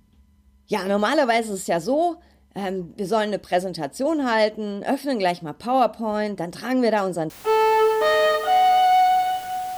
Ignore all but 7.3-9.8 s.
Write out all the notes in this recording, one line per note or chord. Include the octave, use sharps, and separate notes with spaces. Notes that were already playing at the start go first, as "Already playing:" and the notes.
A4
D#5
F#5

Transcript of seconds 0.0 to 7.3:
Ja, normalerweise ist es ja so, ähm, wir sollen eine Präsentation halten, öffnen gleich mal PowerPoint, dann tragen wir da unseren